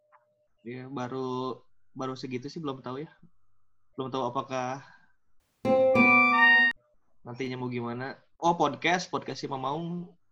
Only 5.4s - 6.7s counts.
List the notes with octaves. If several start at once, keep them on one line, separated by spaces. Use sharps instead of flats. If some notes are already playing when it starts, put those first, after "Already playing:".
C4
B3 D6
A#5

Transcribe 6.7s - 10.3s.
nantinya mau gimana. Oh, podcast, podcast sih mau.